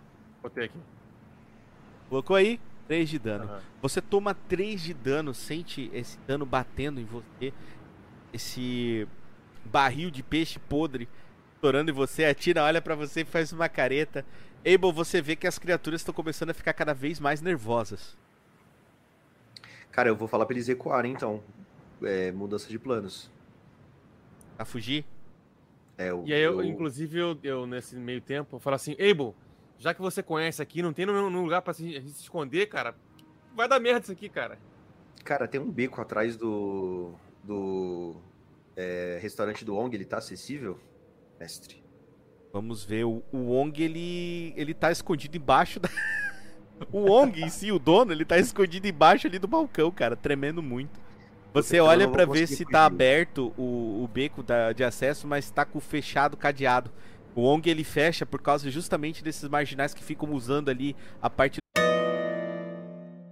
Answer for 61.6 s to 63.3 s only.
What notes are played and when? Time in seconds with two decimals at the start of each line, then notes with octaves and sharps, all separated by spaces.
61.76 A2 F3 B3 B4 D5 D#5 A6 C#7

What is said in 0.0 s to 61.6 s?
Botei aqui. Colocou aí? 3 de dano. Aham. Você toma 3 de dano, sente esse dano batendo em você. Esse barril de peixe podre estourando em você, atira, olha pra você e faz uma careta. Abel, você vê que as criaturas estão começando a ficar cada vez mais nervosas. Cara, eu vou falar pra eles recuarem então. É, mudança de planos. A fugir? É, eu, E aí, eu, eu- inclusive, eu, eu, nesse meio tempo, eu falo assim: Abel, já que você conhece aqui, não tem nenhum lugar pra se, a gente se esconder, cara. Vai dar merda isso aqui, cara. Cara, tem um beco atrás do. do. é, restaurante do Ong, ele tá acessível? Mestre. Vamos ver, o, o Wong ele, ele tá escondido embaixo da. o Wong em si, o dono, ele tá escondido embaixo ali do balcão, cara, tremendo muito. Você Então olha pra ver se tá aberto o, o beco da- de acesso, mas tá com o fechado cadeado. O Wong ele fecha por causa justamente desses marginais que ficam usando ali a parte